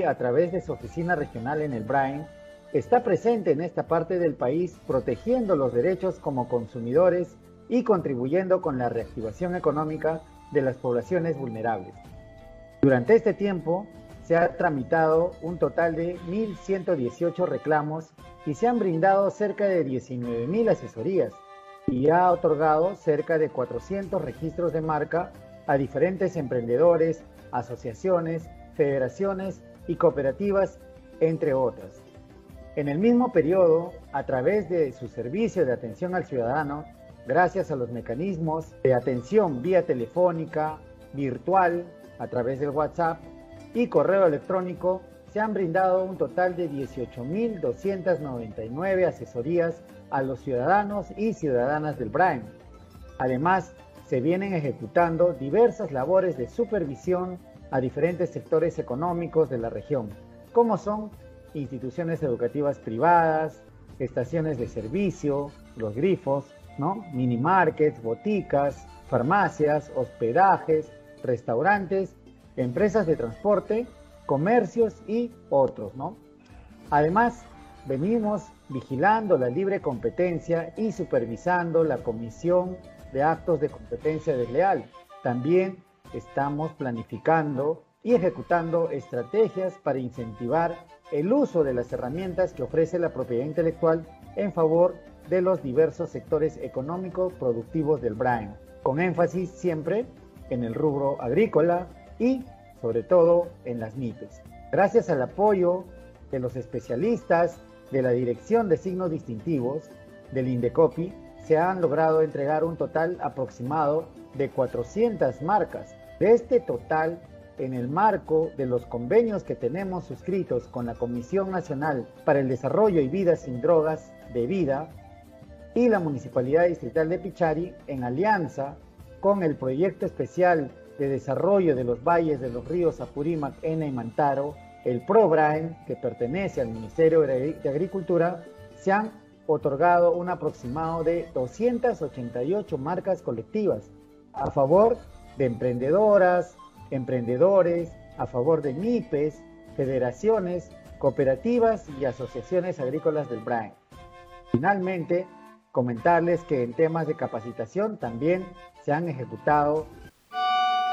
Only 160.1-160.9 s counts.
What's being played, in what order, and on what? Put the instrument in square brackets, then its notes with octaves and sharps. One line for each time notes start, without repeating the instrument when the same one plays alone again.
[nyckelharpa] F#5 D6